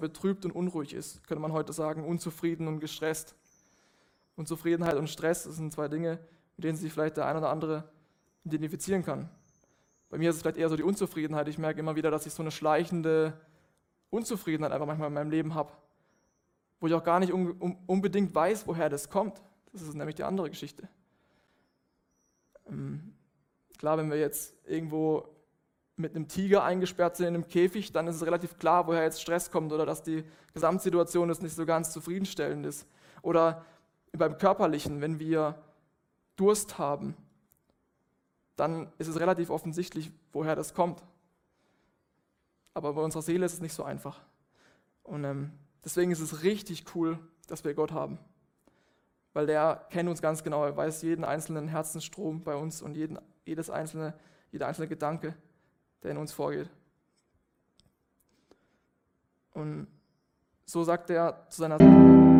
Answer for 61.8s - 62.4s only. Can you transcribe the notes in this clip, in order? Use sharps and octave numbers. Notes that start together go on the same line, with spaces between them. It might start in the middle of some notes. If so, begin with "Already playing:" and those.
Already playing: F2 E3 G3